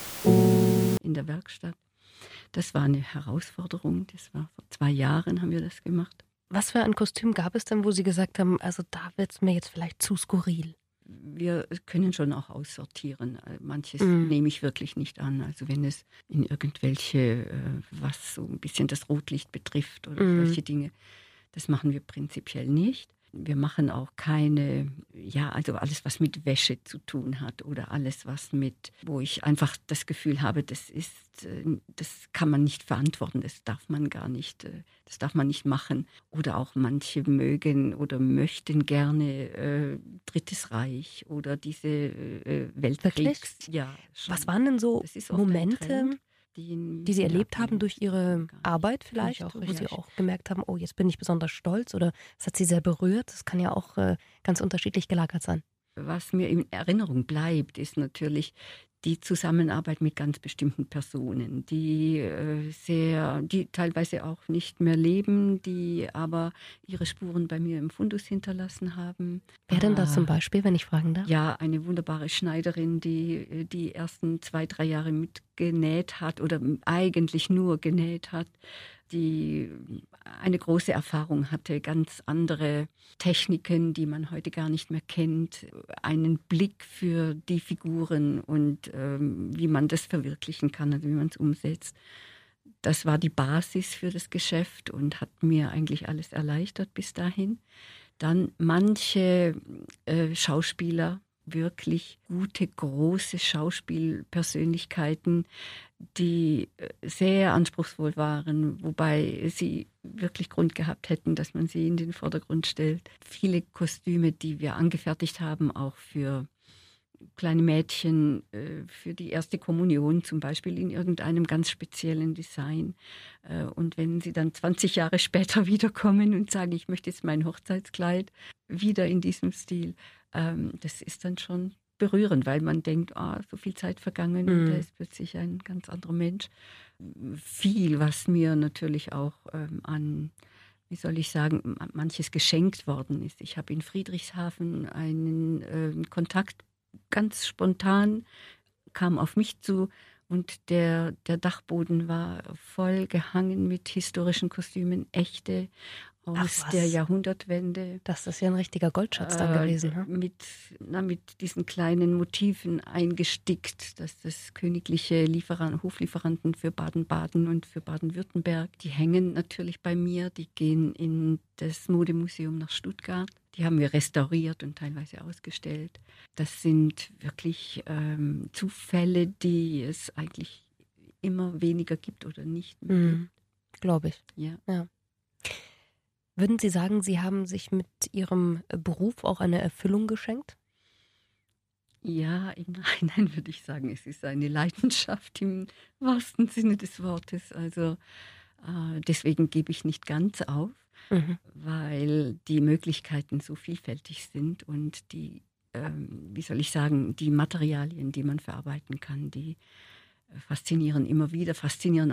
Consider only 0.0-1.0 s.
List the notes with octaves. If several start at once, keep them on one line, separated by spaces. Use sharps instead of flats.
A#2 F#3 A3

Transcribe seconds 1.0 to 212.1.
in der Werkstatt. Das war eine Herausforderung. Das war vor zwei Jahren haben wir das gemacht. Was für ein Kostüm gab es denn, wo Sie gesagt haben, also da wird es mir jetzt vielleicht zu skurril? Wir können schon auch aussortieren. Manches mhm. nehme ich wirklich nicht an. Also wenn es in irgendwelche, äh, was so ein bisschen das Rotlicht betrifft oder mhm. solche Dinge, das machen wir prinzipiell nicht. Wir machen auch keine, ja, also alles, was mit Wäsche zu tun hat oder alles, was mit, wo ich einfach das Gefühl habe, das ist, äh, das kann man nicht verantworten, das darf man gar nicht, äh, das darf man nicht machen. Oder auch manche mögen oder möchten gerne äh, Drittes Reich oder diese äh, Weltkriegs. Ja. Schon. Was waren denn so Momente? Die, Sie erlebt haben durch Ihre Arbeit vielleicht, auch, wo Sie auch gemerkt haben, oh, jetzt bin ich besonders stolz oder es hat Sie sehr berührt. Das kann ja auch äh, ganz unterschiedlich gelagert sein. Was mir in Erinnerung bleibt, ist natürlich die Zusammenarbeit mit ganz bestimmten Personen, die äh, sehr, die teilweise auch nicht mehr leben, die aber ihre Spuren bei mir im Fundus hinterlassen haben. Wer denn das ah. zum Beispiel, wenn ich fragen darf? Ja, eine wunderbare Schneiderin, die die ersten zwei, drei Jahre mitgenäht hat oder eigentlich nur genäht hat die eine große Erfahrung hatte, ganz andere Techniken, die man heute gar nicht mehr kennt, einen Blick für die Figuren und ähm, wie man das verwirklichen kann, also wie man es umsetzt. Das war die Basis für das Geschäft und hat mir eigentlich alles erleichtert bis dahin. Dann manche äh, Schauspieler, wirklich gute, große Schauspielpersönlichkeiten, die äh, sehr anspruchsvoll waren, wobei sie wirklich Grund gehabt hätten, dass man sie in den Vordergrund stellt. Viele Kostüme, die wir angefertigt haben, auch für kleine Mädchen äh, für die erste Kommunion zum Beispiel in irgendeinem ganz speziellen Design. Äh, und wenn sie dann 20 Jahre später wiederkommen und sagen, ich möchte jetzt mein Hochzeitskleid wieder in diesem Stil, ähm, das ist dann schon berührend, weil man denkt, ah, so viel Zeit vergangen mhm. und da ist plötzlich ein ganz anderer Mensch. Viel, was mir natürlich auch ähm, an, wie soll ich sagen, manches geschenkt worden ist. Ich habe in Friedrichshafen einen äh, Kontakt ganz spontan, kam auf mich zu und der, der Dachboden war voll gehangen mit historischen Kostümen, echte aus der Jahrhundertwende. Das ist ja ein richtiger Goldschatz dann äh, gewesen. Hm? Mit, na, mit diesen kleinen Motiven eingestickt, dass das königliche Lieferant, Hoflieferanten für Baden-Baden und für Baden-Württemberg, die hängen natürlich bei mir, die gehen in das Modemuseum nach Stuttgart. Die haben wir restauriert und teilweise ausgestellt. Das sind wirklich ähm, Zufälle, die es eigentlich immer weniger gibt oder nicht mehr mhm. Glaube ich. Ja. ja. Würden Sie sagen, Sie haben sich mit Ihrem Beruf auch eine Erfüllung geschenkt? Ja, im Nachhinein würde ich sagen, es ist eine Leidenschaft im wahrsten Sinne des Wortes. Also äh, deswegen gebe ich nicht ganz auf, mhm. weil die Möglichkeiten so vielfältig sind und die, ähm, wie soll ich sagen, die Materialien, die man verarbeiten kann, die faszinieren immer wieder, faszinieren